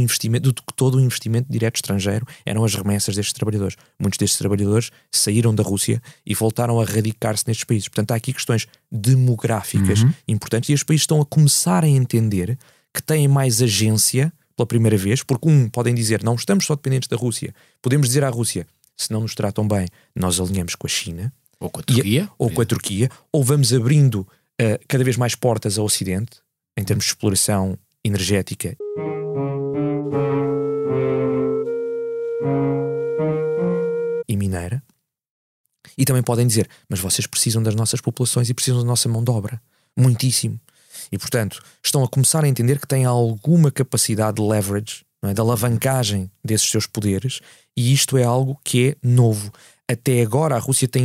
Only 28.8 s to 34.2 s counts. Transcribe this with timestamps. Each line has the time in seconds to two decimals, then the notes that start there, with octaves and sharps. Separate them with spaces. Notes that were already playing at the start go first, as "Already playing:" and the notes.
Already playing: G#4
28.97 D#3
29.35 C#3
29.73 D3
30.04 G#4
30.11 C#3 A4
30.88 C3
31.65 A#4
32.42 C#3
33.19 D#3
33.57 F3